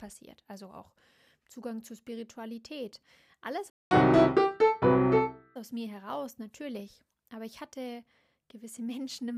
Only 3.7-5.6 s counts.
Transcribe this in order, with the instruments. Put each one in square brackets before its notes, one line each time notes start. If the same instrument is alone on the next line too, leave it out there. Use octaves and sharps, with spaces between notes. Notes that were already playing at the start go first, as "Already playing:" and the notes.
[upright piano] C2 C3 D#3 F#3 F#4
E4
G4
A4
C2 C3 F#3 B4
A4